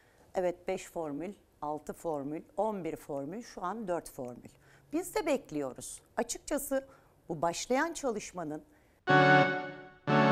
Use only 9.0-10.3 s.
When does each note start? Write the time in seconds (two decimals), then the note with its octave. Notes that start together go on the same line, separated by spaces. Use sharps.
9.07 D3 F#3 C#4 F#4
10.07 D3 F#3 A3 C#4